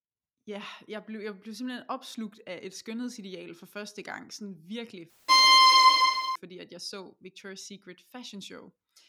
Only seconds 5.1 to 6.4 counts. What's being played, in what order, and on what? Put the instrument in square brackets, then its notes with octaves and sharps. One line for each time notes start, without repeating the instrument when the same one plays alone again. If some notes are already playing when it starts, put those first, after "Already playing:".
[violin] C6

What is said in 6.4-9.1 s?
fordi at jeg så Victoria's Secret Fashion Show.